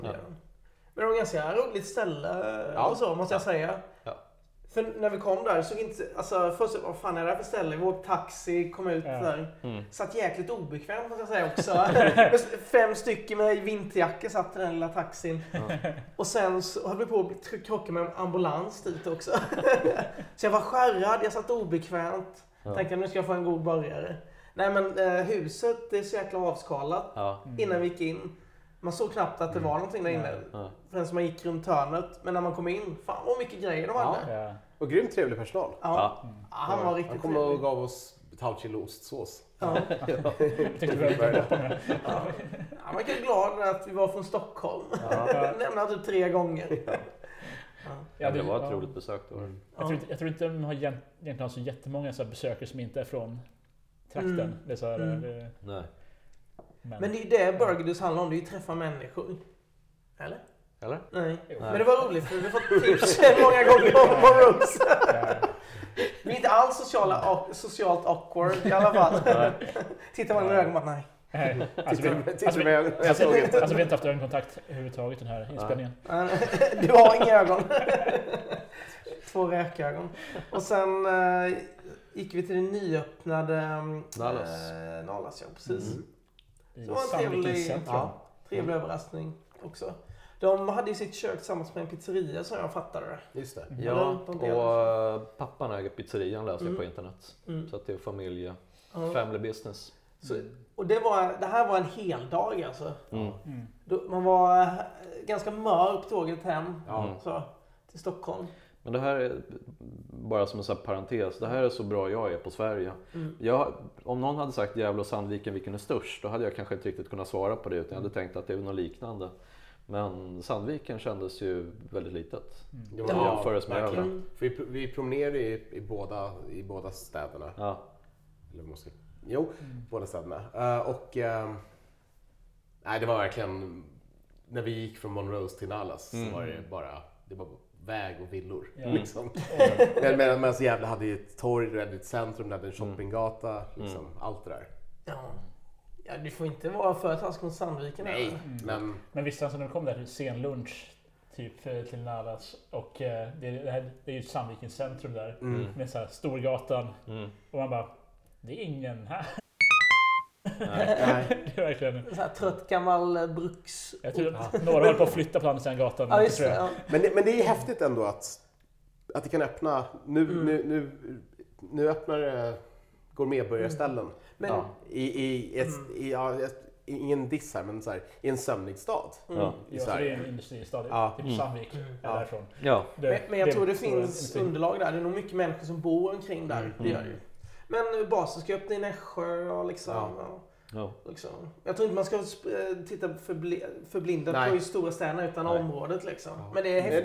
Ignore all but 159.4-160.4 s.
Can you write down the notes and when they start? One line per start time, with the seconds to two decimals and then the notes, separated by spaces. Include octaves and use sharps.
159.61 C#7
159.71 D#6
159.81 B6
159.91 C6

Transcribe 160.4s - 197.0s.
nej. det är verkligen... Så här trött gammal eh, bruks... Jag tror att några höll på att flytta på andra sidan gatan. Ja, just tror det. jag. Ja. Men, det, men det är häftigt ändå att, att det kan öppna... Nu, Mm. nu, nu, nu öppnar det gourmetburgarställen Men, Ja. i, i, ett, Mm. i, ja, ett, i ingen diss här, men så här, i en sömnig stad. mm. Ja. I Ja, så det är Sverige. en industristad. Ja. Typ Mm. Sandvik Mm. är Ja. därifrån. ja. Det- Men, men jag tror det finns industri. underlag där. Det är nog mycket människor som bor omkring där. Mm. Det gör det ju. Men basen ska öppna i Nässjö och liksom... Ja. Ja. liksom. Jag tror inte man ska eh, titta förbli- förblindat Nej. på just stora städerna utan Nej. området liksom. Ja. Men det är häftigt.